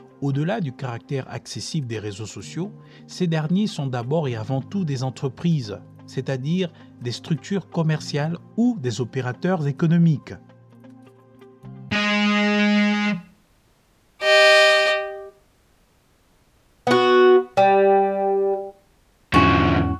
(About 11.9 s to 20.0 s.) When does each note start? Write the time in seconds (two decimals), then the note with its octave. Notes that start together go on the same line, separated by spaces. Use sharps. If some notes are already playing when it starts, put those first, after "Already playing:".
11.92 G#3 D#5
14.23 G4 D#5
16.87 B3 F#4
17.57 G3
19.34 E2 G#2 D3 F3 C#4 F#4